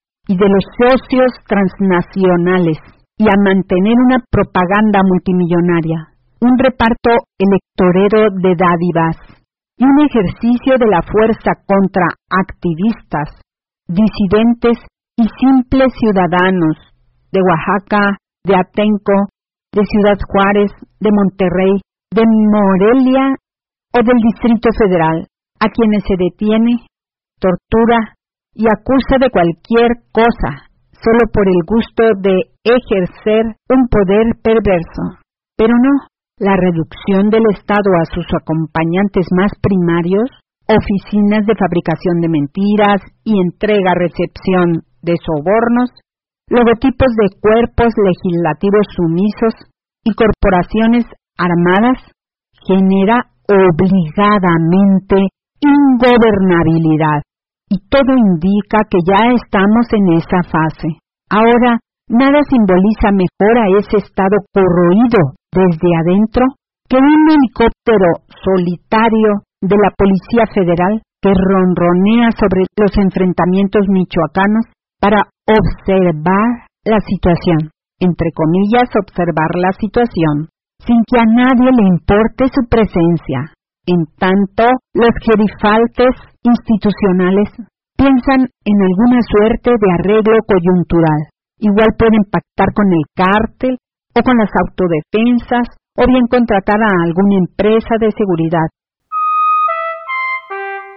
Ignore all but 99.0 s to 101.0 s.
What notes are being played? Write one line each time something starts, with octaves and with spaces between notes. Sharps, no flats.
D#6
E5
C6
G4